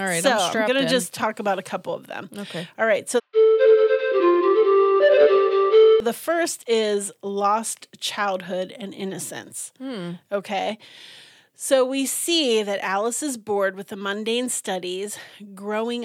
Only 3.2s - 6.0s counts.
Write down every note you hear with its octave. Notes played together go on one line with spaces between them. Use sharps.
A4
C5
A4
A4
C5
C5
G4
F4
G4
A4
G4
D5
C5
A4
G4
G4
A4